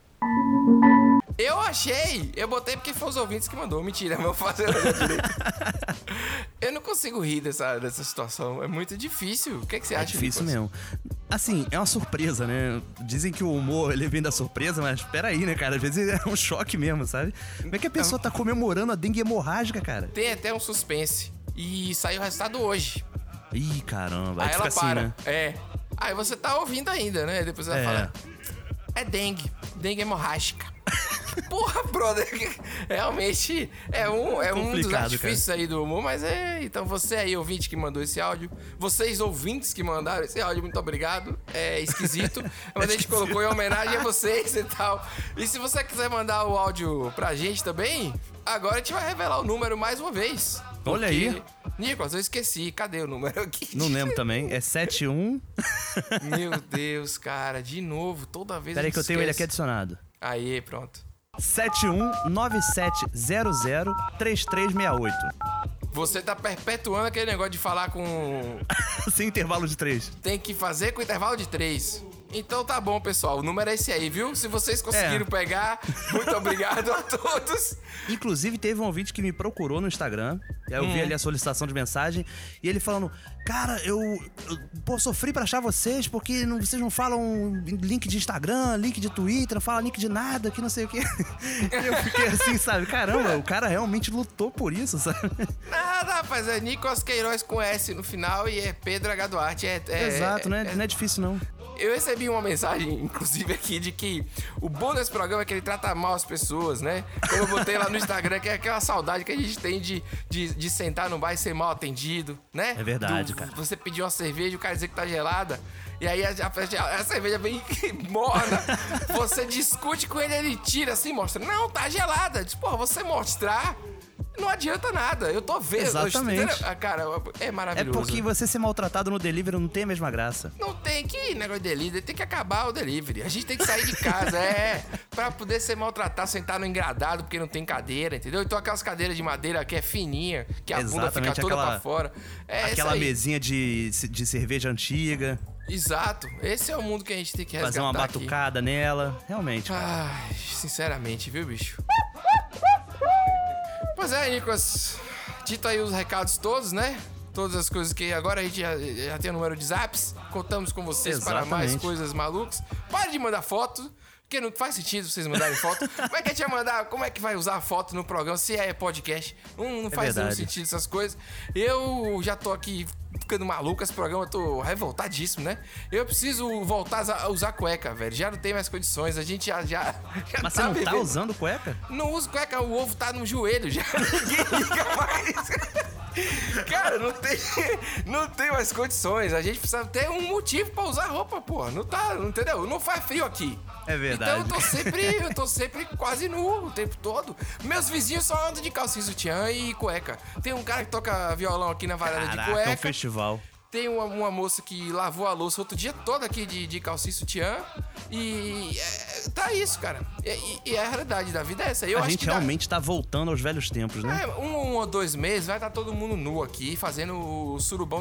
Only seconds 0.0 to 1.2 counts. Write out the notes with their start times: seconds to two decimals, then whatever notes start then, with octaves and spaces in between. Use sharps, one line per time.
0.22 A#3 A5 B5
0.37 C#4
0.53 C#4
0.67 A#3
0.82 C#4 A5 B5
0.98 C#4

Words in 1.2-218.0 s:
eu achei, eu botei porque foi os ouvintes que mandou. Mentira, vou fazer. Eu não consigo rir dessa, dessa situação. É muito difícil. O que, é que você É acha, difícil Nicolas? mesmo. Assim, é uma surpresa, né? Dizem que o humor ele vem da surpresa, mas peraí, né, cara? Às vezes é um choque mesmo, sabe? Como é que a pessoa tá comemorando a dengue hemorrágica, cara? Tem até um suspense. E saiu o resultado hoje. Ih, caramba. Aí, Aí ela assim, para. né? É. Aí você tá ouvindo ainda, né? Depois ela É. fala. É dengue. Dengue hemorrágica. Porra, brother. Realmente é um, é um dos artifícios aí do humor, mas é. Então você aí, ouvinte que mandou esse áudio. Vocês, ouvintes que mandaram esse áudio, muito obrigado. É esquisito. Mas a gente colocou em homenagem a vocês e tal. E se você quiser mandar o áudio pra gente também, agora a gente vai revelar o número mais uma vez. Olha aí. Nicolas, eu esqueci. Cadê o número aqui? Não lembro também. É 71. Meu Deus, cara, de novo, toda vez. Peraí que eu tenho ele aqui esquece. adicionado. Aí, pronto. 7197003368. Você tá perpetuando aquele negócio de falar com. Sem intervalo de 3. Tem que fazer com intervalo de três. Então tá bom, pessoal. O número é esse aí, viu? Se vocês conseguiram É. pegar, muito obrigado a todos. Inclusive, teve um ouvinte que me procurou no Instagram. Aí Eu vi Hum. ali a solicitação de mensagem. E ele falando: Cara, eu, eu pô, sofri pra achar vocês porque não- vocês não falam link de Instagram, link de Twitter, não falam link de nada, que não sei o quê. E eu fiquei assim, sabe? Caramba, o cara realmente lutou por isso, sabe? Nada, rapaz. É Nicolas Queiroz com S no final e é Pedro H. Duarte. É, é- Exato, é- né? Não é difícil, não. Eu recebi uma mensagem, inclusive, aqui, de que o bom desse programa é que ele trata mal as pessoas, né? Como eu botei lá no Instagram, que é aquela saudade que a gente tem de, de, de sentar no bar e ser mal atendido, né? É verdade, Do- cara. Você pedir uma cerveja e o cara dizer que tá gelada. E aí a, a- a cerveja vem morna. Você discute com ele, ele tira assim, mostra. Não, tá gelada. Diz, porra, você mostrar. Não adianta nada. Eu tô vendo. Exatamente. Ah, Cara, é É maravilhoso. porque você ser maltratado no delivery não tem a mesma graça. Não tem que negócio de delivery, tem que acabar o delivery. A gente tem que sair de casa, é, pra poder ser maltratado, sentar no engradado porque não tem cadeira, entendeu? Então aquelas cadeiras de madeira que é fininha, que a bunda fica Exatamente, toda aquela- pra fora. É Aquela mesinha de, de cerveja antiga, Exato. Esse é o mundo que a gente tem que resgatar fazer uma aqui. batucada nela. Realmente, cara. Ai, sinceramente, viu, bicho? Pois é, Nicolas. Dito aí os recados todos, né? Todas as coisas que agora a gente já, já tem o número de zaps. Contamos com vocês para mais Exatamente. coisas malucas. Pare de mandar foto. Porque não faz sentido vocês mandarem foto. Como é que a gente vai mandar? Como é que vai usar foto no programa se é podcast? Não, não É faz nenhum verdade. sentido essas coisas. Eu já tô aqui ficando maluco esse programa, eu tô revoltadíssimo, né? Eu preciso voltar a usar- a cueca, velho. Já não tem mais condições. A gente já. já, já Mas você não tá vivendo- usando cueca? não uso cueca, o ovo tá no joelho já. Ninguém liga mais. Cara, não tem, não tem mais condições. A gente precisa ter um motivo pra usar roupa, porra. Não tá, entendeu? Não faz frio aqui. É verdade. Então eu tô sempre, eu tô sempre quase nu o tempo todo. Meus vizinhos só andam de calcinha sutiã e cueca. Tem um cara que toca violão aqui na varanda de Caraca, é um cueca. festival. Tem uma, uma moça que lavou a louça outro dia todo aqui de, de calcinha sutiã. E é, tá isso, cara. E, e- a realidade da vida é essa. Eu a gente que dá- realmente tá voltando aos velhos tempos, né? é, um, um ou dois meses vai estar todo mundo nu aqui fazendo o surubão